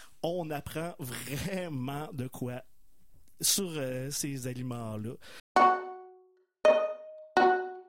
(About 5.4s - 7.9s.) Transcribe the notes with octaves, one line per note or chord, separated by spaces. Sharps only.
F#4
D#5
F#4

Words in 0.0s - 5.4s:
on apprend vraiment de quoi sur euh, ces aliments-là.